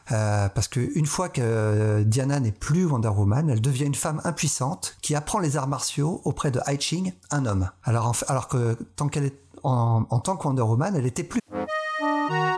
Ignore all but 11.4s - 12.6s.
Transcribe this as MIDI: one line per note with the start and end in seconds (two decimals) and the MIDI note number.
11.49 11.64 41
11.49 11.64 44
11.68 12.28 75
12.01 12.25 62
12.29 12.48 51
12.29 12.55 66
12.29 12.55 82